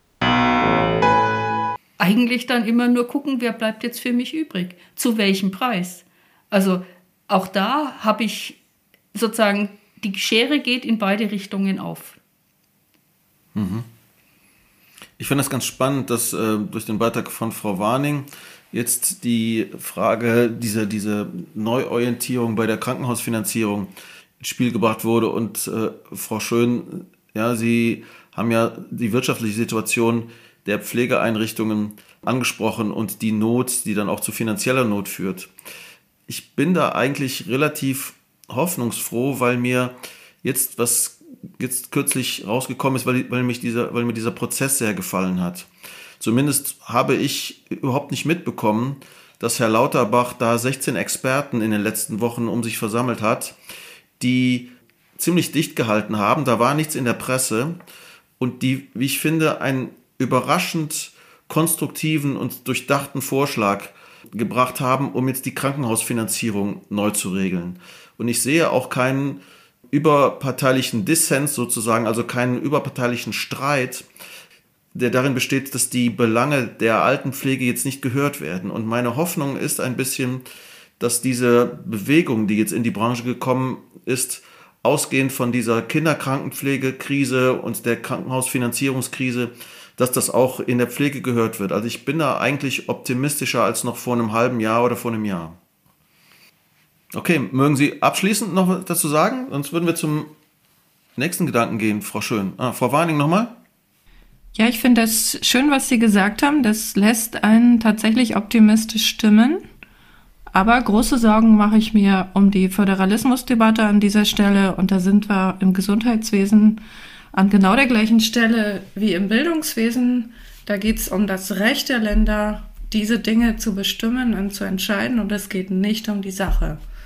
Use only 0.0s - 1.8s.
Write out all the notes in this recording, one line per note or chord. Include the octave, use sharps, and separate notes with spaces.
B1 B2
A1
A2 B4 G#5